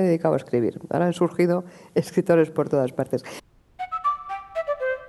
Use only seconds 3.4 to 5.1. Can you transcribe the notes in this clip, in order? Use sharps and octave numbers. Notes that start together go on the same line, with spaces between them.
F#5
E6
D6
G5
E5
D5
C5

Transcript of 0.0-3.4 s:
dedicado a escribir. Ahora han surgido escritores por todas partes.